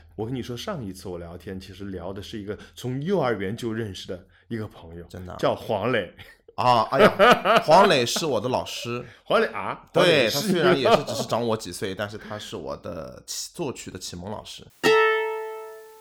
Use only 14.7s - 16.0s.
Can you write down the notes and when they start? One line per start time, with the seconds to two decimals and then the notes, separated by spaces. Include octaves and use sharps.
14.84 A4 E5 A#5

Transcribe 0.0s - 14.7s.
我跟你说，上一次我聊天，其实聊的是一个从幼儿园就认识的一个朋友，真的叫黄磊。啊，哎呀，黄磊是我的老师， 黄磊啊，对他虽然也是只是长我几岁， 但是他是我的启作曲的启蒙老师。